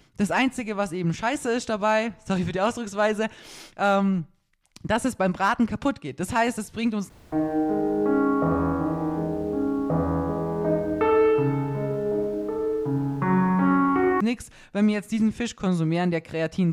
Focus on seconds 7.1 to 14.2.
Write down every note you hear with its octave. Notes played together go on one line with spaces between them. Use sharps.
D#3
G#3
C#4
E2
D#3
G#3
C#4
E2
G#3
D#4
A4
C#3
G#3
D#4
A4
C#3
F#3
C#4
F#4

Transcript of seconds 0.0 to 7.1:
Das Einzige, was eben scheiße ist dabei, sorry für die Ausdrucksweise, ähm, dass es beim Braten kaputt geht. Das heißt, es bringt uns